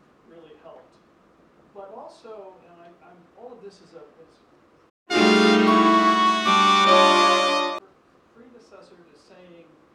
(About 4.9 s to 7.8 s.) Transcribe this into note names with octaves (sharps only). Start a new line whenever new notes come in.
G3 A3 D#4 F4 F#4 G#4 F5
E4 F#4 C#6
G3 D4 D6
D4 F4 C#5 D#5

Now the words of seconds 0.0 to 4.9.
really helped. But also, and I, I'm, all of this is a, is